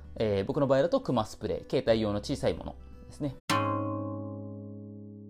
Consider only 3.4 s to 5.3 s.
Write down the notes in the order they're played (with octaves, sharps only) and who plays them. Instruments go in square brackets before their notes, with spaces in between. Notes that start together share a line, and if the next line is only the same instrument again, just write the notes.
[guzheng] G#2 C4 C#4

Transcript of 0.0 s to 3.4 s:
えー、僕の場合だとクマスプレー、携帯用の小さいものですね。